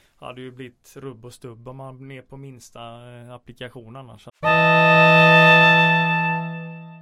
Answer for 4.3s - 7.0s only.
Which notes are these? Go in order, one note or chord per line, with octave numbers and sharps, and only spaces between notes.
E3 D#5 A5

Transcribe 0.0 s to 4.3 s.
hade ju blivit rubb och stubb om man ner på minsta eh, applikation annars så